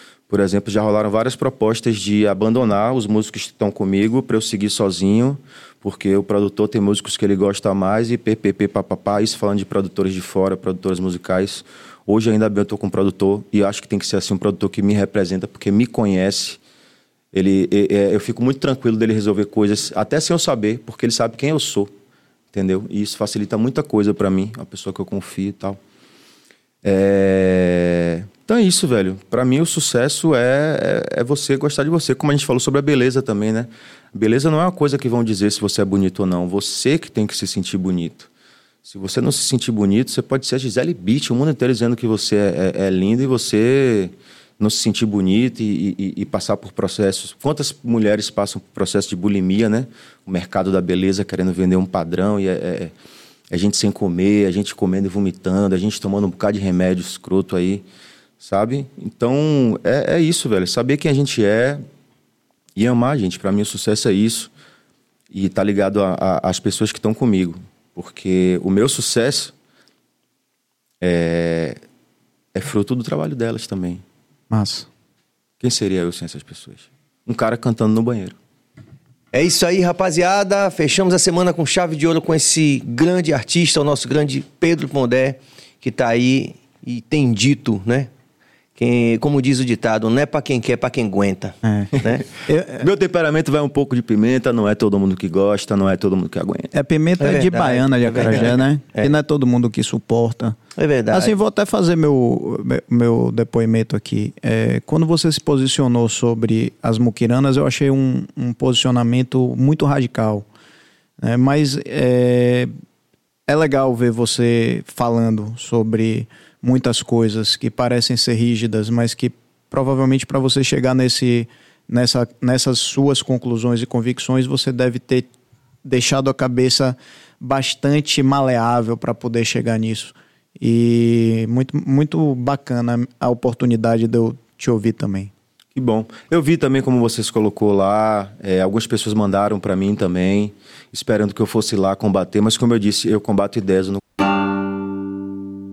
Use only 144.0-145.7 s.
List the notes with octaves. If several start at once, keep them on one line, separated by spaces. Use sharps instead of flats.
G2 D4 F5